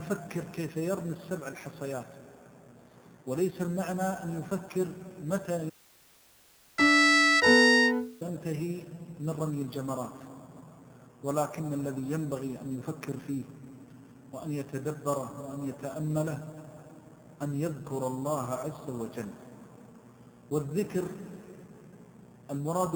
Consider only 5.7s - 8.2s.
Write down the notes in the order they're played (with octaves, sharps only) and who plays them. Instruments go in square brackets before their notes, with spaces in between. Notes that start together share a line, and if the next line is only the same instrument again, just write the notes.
[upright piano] D4 [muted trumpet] E5
[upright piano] B3 A4 B4 [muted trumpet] A#5